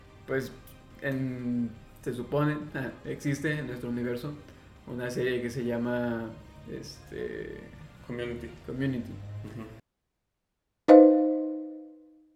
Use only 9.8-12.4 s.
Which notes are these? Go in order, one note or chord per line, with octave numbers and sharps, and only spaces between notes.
D#4 B4 C5 D#5 F5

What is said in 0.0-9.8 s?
Pues en- se supone, existe en nuestro universo una serie que se llama este, Community. Community.